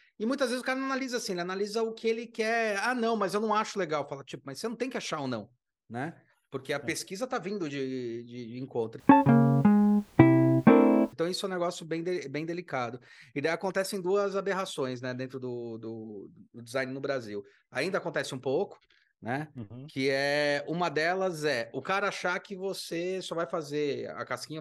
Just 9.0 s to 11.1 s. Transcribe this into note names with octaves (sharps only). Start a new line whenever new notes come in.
C#4 A5
C#3 A#3
G#3
C3 E4
A3 C4 D4 E4 A#4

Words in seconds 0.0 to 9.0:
E muitas vezes o cara não analisa assim, ele analisa o que ele quer. Ah, não, mas eu não acho legal. Fala, tipo, mas você não tem que achar ou não, né? Porque a É. pesquisa está vindo de, de, de, encontro.